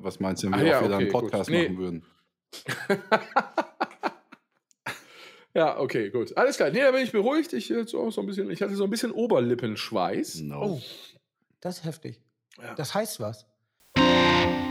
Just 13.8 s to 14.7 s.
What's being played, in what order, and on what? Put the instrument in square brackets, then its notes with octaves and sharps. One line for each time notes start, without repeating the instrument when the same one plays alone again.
[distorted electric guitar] F2 A#5 [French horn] F3 [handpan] C4 D4 [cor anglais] C5